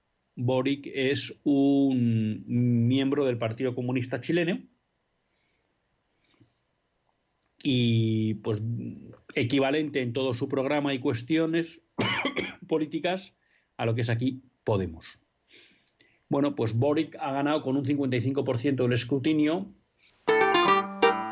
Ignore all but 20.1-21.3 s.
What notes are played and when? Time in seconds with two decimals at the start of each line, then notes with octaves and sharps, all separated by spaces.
20.28 A2 A4
20.41 G4
20.54 F4
20.65 G3 G4
21.02 A2 G4 A#4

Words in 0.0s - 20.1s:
Boric es un miembro del Partido Comunista Chileno y pues equivalente en todo su programa y cuestiones políticas a lo que es aquí Podemos. Bueno, pues Boric ha ganado con un 55% del escrutinio